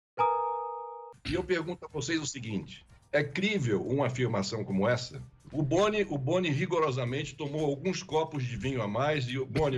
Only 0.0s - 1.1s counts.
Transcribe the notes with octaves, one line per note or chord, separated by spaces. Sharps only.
A#4 B4 G#5 A#5 D#6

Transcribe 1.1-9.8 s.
E eu pergunto a vocês o seguinte: é crível uma afirmação como essa? O Boni, o Boni rigorosamente tomou alguns copos de vinho a mais e o Boni,